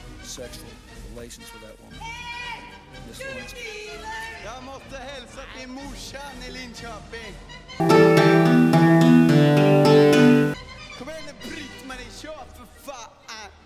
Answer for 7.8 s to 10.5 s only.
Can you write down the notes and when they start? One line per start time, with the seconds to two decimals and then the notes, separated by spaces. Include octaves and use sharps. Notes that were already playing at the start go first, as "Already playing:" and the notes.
Already playing: E3 G4
7.89 G3 A4
8.17 E3 G4
8.45 B3
8.73 E3
9.01 B3
9.29 D3
9.57 G3
9.85 D3 A4
10.13 B3 B4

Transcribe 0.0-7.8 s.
sexual relations with that woman. Miss måtte hilse til morsan i Linköping.